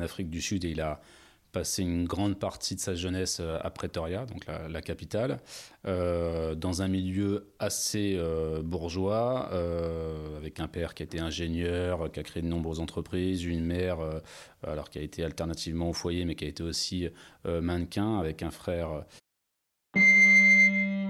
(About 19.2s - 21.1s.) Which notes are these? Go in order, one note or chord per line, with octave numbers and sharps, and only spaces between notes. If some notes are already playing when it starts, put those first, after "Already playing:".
G3 C7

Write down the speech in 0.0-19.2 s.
Afrique du Sud et il a passé une grande partie de sa jeunesse euh, à Pretoria, donc la, capitale, euh, dans un milieu assez euh, bourgeois, euh, avec un père qui était ingénieur, qui a créé de nombreuses entreprises, une mère euh, alors qui a été alternativement au foyer, mais qui a été aussi euh, mannequin, avec un frère